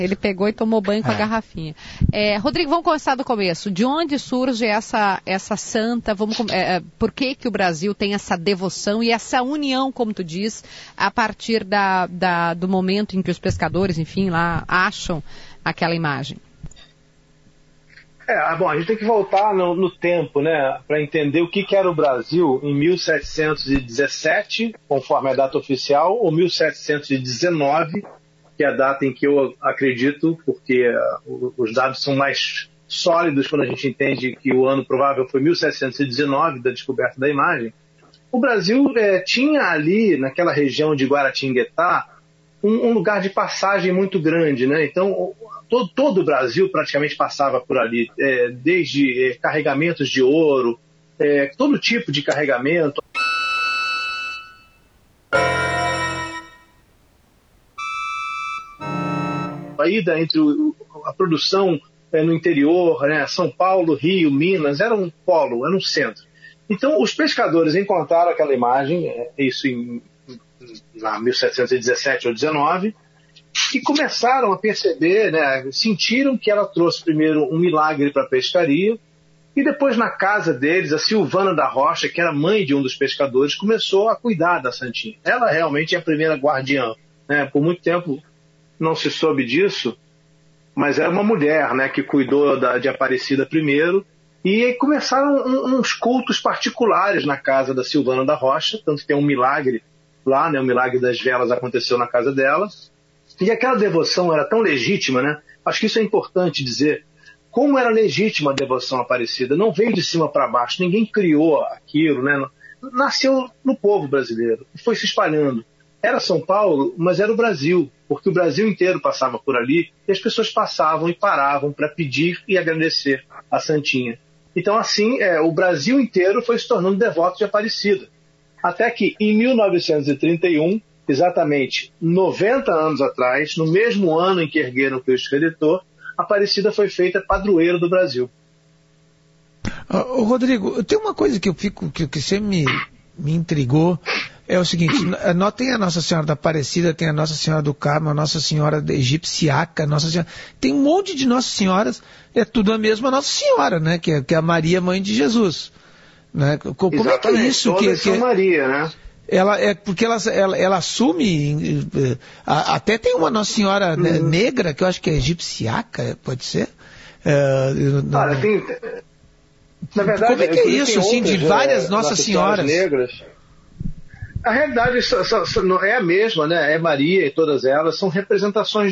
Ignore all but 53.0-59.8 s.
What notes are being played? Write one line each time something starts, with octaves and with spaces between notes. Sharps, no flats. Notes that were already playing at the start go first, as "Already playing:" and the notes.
E6 F#6
F1 E4 A4 C5 C#5 F5 F6 A#6
D6 E6
G#2 D3 F3 D#4 E6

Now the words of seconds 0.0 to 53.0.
ele pegou e tomou banho com é. a garrafinha. É, Rodrigo, vamos começar do começo. De onde surge essa, essa santa? Vamos, é, é, por que, que o Brasil tem essa devoção e essa união, como tu diz, a partir da, da, do momento em que os pescadores, enfim, lá acham aquela imagem? É, bom, a gente tem que voltar no, no tempo, né, para entender o que, que, era o Brasil em 1717, conforme a data oficial, ou 1719, que é a data em que eu acredito, porque uh, os dados são mais sólidos quando a gente entende que o ano provável foi 1719, da descoberta da imagem. O Brasil é, tinha ali, naquela região de Guaratinguetá, um, um, lugar de passagem muito grande, né? Então, todo, todo o Brasil praticamente passava por ali, é, desde é, carregamentos de ouro, é, todo tipo de carregamento,